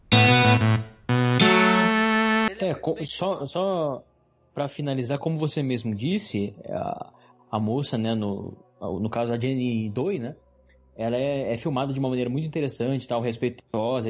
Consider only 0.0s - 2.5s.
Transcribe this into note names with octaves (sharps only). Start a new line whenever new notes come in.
A2 B3
B2
A2
A2
B2
F#3 A3